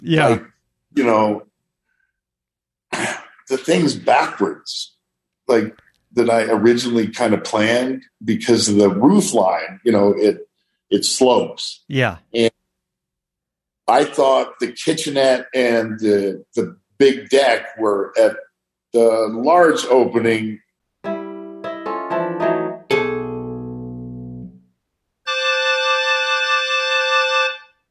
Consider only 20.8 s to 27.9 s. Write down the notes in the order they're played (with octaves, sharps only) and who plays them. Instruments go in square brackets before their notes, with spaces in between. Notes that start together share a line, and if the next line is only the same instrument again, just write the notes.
[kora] G3 E4
E4 D#5
C#4 F4 A4
E3 F3 D4 E4
E3 F#3 A3 D#4
[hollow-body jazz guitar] B1 G#4 A4
[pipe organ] C5 A5 D6 F#6 A6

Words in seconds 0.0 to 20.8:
Yeah. Like, you know, the things backwards, like that I originally kind of planned because of the roof line, you know, it it slopes. Yeah, And I thought the kitchenette and the the big deck were at the large opening